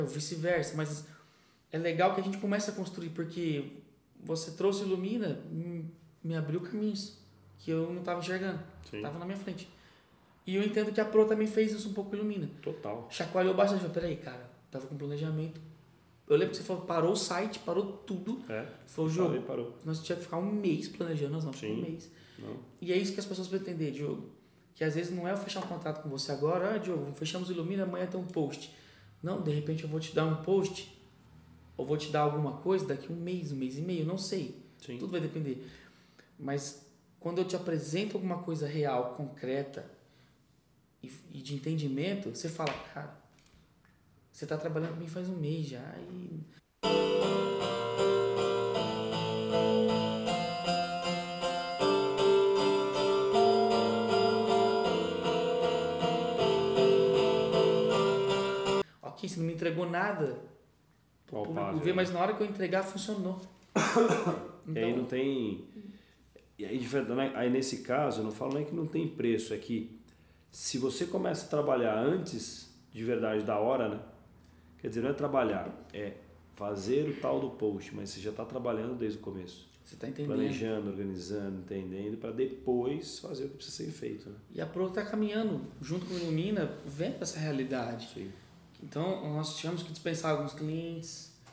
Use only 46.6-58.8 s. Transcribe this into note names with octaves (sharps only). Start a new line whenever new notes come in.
G2 E3 A3 E4 A4
A#2 G3 C4
A#2 G3 C4
A#2 G3 C4
A#2 G3 C4
A2 E3 A3
A2 E3 A3
A2 E3 A3
A2 E3 A3
F3 C4 F4 C5
F3 C4 F4 C5
F3 C4 F4 C5
F3 C4 F4 C5
C3 G3 D4 A4 C5
C3 G3 D4 A4 C5
C3 G3 D4 A4 C5
C3 G3 D4 A4 C5
A2 G3 A#3 F4
A2 G3 A#3 F4
A2 G3 A#3 F4
A2 G3 A#3 F4
F2 E3 A#3
F2 E3 A#3
F2 E3 A#3
F2 E3 A#3
F2 C3 E3 A3
F2 C3 E3 A3
F2 C3 E3 A3
F2 C3 E3 A3
C3 G3 C4 G4 A#4
C3 G3 C4 G4 A#4
C3 G3 C4 G4 A#4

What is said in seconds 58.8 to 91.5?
ok, você não me entregou nada. O público né? mas na hora que eu entregar funcionou. E aí não tem. E aí, de verdade, aí nesse caso, eu não falo nem que não tem preço, é que se você começa a trabalhar antes de verdade da hora, né? Quer dizer, não é trabalhar, é fazer o tal do post, mas você já está trabalhando desde o começo. Você está entendendo. Planejando, organizando, entendendo, para depois fazer o que precisa ser feito. Né? E a Pro está caminhando junto com o Ilumina, vendo essa realidade. Sim. Então, nós tivemos que dispensar alguns clientes,